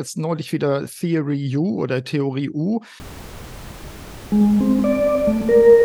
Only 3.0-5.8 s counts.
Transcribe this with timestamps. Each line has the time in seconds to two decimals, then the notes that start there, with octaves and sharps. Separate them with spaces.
4.32 G#3
4.60 C4
4.84 D5
5.27 A3
5.49 A#4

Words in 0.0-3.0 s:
jetzt neulich wieder Theory U oder Theorie U